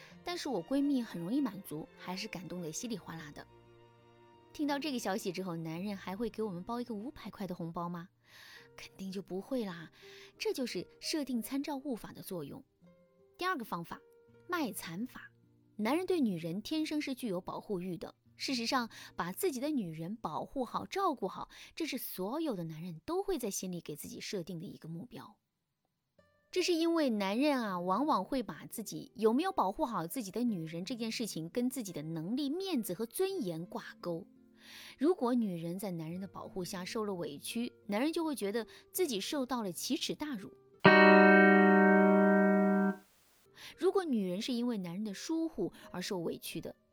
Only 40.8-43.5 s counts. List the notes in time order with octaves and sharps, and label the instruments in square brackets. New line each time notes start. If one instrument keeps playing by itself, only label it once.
[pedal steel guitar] G3 D#4 F#4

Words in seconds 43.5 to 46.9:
如果女人是因为男人的疏忽而受委屈的，